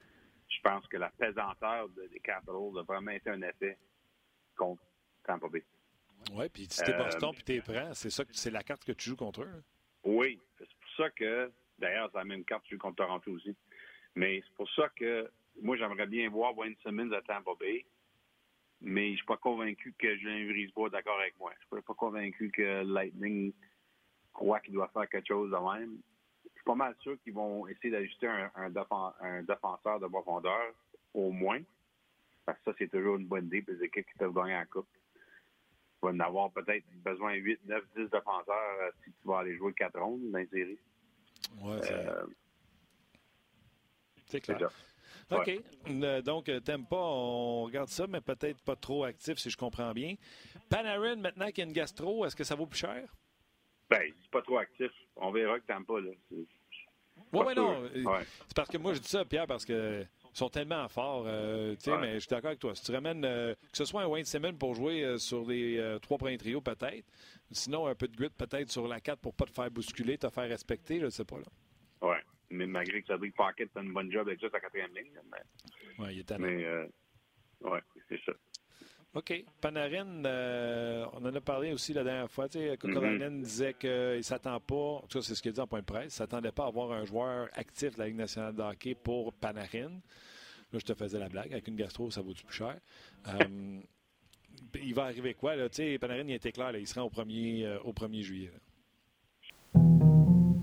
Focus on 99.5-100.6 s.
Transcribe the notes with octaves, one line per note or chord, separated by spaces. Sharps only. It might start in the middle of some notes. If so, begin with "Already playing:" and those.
E2 B2 E3
D#3
F3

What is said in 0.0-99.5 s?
Pense que la pesanteur des Capitals a vraiment été un effet contre Tampa Bay. Oui, puis si t'es Boston euh, puis t'es prêt, c'est ça c'est la carte que tu joues contre eux. Hein? Oui, c'est pour ça que d'ailleurs c'est la même carte que tu joues contre Toronto aussi. Mais c'est pour ça que moi j'aimerais bien voir Wayne Simmons à Tampa Bay mais je ne suis pas convaincu que Julien Brisebois est d'accord avec moi. Je ne suis pas convaincu que Lightning croit qu'il doit faire quelque chose de même. Je suis pas mal sûr qu'ils vont essayer d'ajuster un, un, défenseur de profondeur, au moins. Parce que ça, c'est toujours une bonne idée pour les équipes qui peuvent gagner en coupe. Tu vas en avoir peut-être besoin de 8, 9, 10 défenseurs euh, si tu vas aller jouer 4 rondes dans la série. Ouais, c'est euh, clair. OK. Euh, donc, t'aimes pas, on regarde ça, mais peut-être pas trop actif, si je comprends bien. Panarin, maintenant qu'il y a une gastro, est-ce que ça vaut plus cher? Ben, c'est pas trop actif. On verra que t'aimes pas, là. Oui, oui, non. C'est parce que moi, je dis ça, Pierre, parce que sont tellement forts. Euh, mais je suis d'accord avec toi. Si tu ramènes, euh, que ce soit un Wayne Simmons pour jouer euh, sur les trois premiers trios, peut-être. Sinon, un peu de grit peut-être sur la 4 pour pas te faire bousculer, te faire respecter, je ne sais pas. là. Oui, mais malgré que Cedric Pocket fait une bonne job avec juste la quatrième ligne. Mais... Oui, il est talent. Mais, oui, c'est ça. OK. Panarin, on en a parlé aussi la dernière fois. Mm disait qu'il ne s'attend pas, tout c'est ce qu'il dit en point de presse, il ne s'attendait pas à avoir un joueur actif de la Ligue nationale de hockey pour Panarin. Là, je te faisais la blague. Avec une gastro, ça vaut du plus cher? Euh, il va arriver quoi? Là? Panarin, il était clair, il se rend au 1er, euh, au 1er juillet.